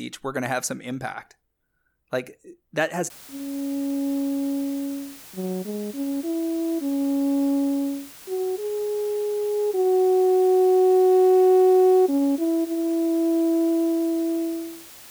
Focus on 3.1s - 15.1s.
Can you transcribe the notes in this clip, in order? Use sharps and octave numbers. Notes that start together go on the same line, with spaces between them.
C#4
F#3
G#3
C#4
E4
C#4
F#4
G#4
F#4
C#4
E4
E4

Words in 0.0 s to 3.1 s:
each, we're going to have some impact. Like that has